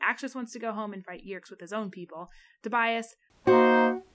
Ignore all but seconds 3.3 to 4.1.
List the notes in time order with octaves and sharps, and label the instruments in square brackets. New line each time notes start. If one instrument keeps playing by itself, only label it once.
[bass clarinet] A#3 [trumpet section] D#4 C5 [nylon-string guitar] F#4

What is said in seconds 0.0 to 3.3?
Ax wants to go home and fight Yeerks with his own people. Tobias,